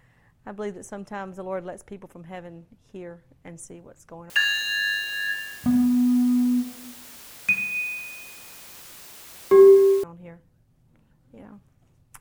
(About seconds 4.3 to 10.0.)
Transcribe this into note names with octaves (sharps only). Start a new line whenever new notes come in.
G#6 A6 F7
B3
D#7
G4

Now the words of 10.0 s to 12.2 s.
on here. You know.